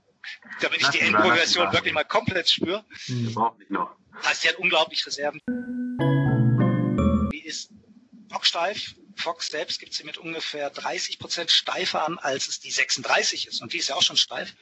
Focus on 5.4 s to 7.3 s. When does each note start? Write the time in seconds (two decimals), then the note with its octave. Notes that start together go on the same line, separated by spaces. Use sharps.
5.48 B3
5.99 C#3 C#4 E4 B4 G#6
6.26 B2 D3 A3
6.58 F3 G3 B3 D4 F4 C5
6.98 E2 G#3 A3 C#5 D6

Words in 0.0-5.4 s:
damit ich die Endprogression wirklich mal komplett spüre. Mhm. Braucht nicht noch. Heißt, die hat unglaublich Reserven.